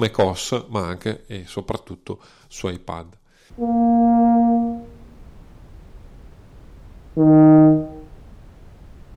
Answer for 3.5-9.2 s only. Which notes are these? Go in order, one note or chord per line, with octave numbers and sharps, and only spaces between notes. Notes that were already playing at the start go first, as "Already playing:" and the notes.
A#3
D#3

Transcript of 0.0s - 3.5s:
macOS ma anche e soprattutto su iPad.